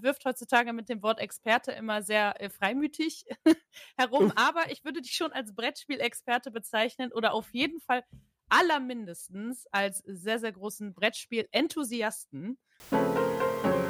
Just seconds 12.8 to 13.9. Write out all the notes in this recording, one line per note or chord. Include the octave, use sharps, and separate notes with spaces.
C#3 F3 A3 C4 B4 C#5
A#4 C5
A#4 C5
F2 C#3 F#3 C#5
C5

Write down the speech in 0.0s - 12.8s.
wirft heutzutage mit dem Wort Experte immer sehr äh, freimütig herum, aber ich würde dich schon als Brettspielexperte bezeichnen oder auf jeden Fall allermindestens als sehr, sehr großen Brettspiel-Enthusiasten.